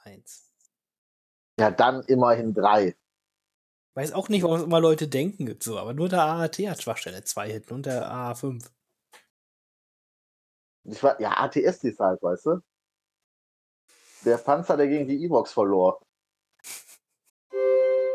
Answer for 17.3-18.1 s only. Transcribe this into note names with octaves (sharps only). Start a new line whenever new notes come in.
G4 C5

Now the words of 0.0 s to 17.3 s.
1. Ja, dann immerhin 3. Weiß auch nicht, warum immer Leute denken so, aber nur der AAT hat Schwachstelle 2 hinten und der AA5. Ich war, ja, ATS ist halt, weißt du? Der Panzer, der gegen die E-Box verlor.